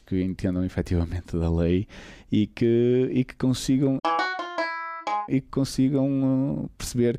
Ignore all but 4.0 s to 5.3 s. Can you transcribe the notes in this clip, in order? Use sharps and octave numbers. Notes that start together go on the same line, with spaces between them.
E3
F#4
F4
E4
G#3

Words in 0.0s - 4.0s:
que entendam efetivamente da lei e que, e que consigam,